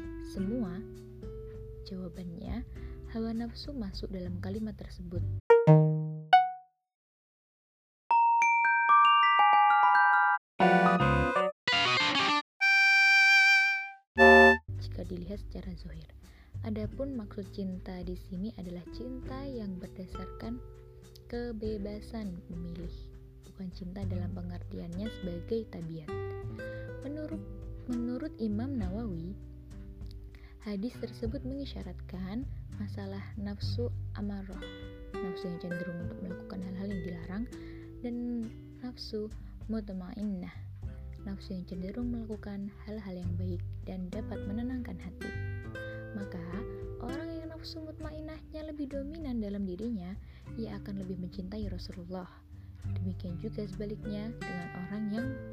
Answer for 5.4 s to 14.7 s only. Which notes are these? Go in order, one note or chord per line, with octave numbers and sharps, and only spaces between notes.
A#4
D#3
F#5
A#5
D7
G6
D6
F7
B6
G#5
G#5
F6
B5
G6
F6
F3 F#3 A3 G4 B4 D5 F5 F#5
D#6
C#2 B3 C#4 F4 B4 C5
F#3 D5
B4 F5
F#4 D#5
D4 C5
C#4 G4
D4
G5
D#2 A5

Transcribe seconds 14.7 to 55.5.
jika dilihat secara zohir. Adapun maksud cinta di sini adalah cinta yang berdasarkan kebebasan memilih, bukan cinta dalam pengertiannya sebagai tabiat. Menurut menurut Imam Nawawi, hadis tersebut mengisyaratkan masalah nafsu amarah, nafsu yang cenderung untuk melakukan hal-hal yang dilarang, dan nafsu mutmainnah, nafsu yang cenderung melakukan hal-hal yang baik dan dapat menenangkan hati maka orang yang nafsu mutmainahnya lebih dominan dalam dirinya, ia akan lebih mencintai Rasulullah. Demikian juga sebaliknya dengan orang yang